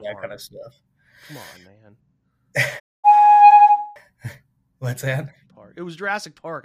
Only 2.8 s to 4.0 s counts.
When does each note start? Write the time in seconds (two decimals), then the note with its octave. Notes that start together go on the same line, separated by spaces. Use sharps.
3.04 G#5